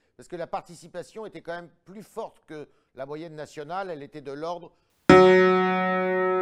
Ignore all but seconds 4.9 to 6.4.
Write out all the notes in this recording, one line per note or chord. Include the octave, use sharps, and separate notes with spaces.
F#3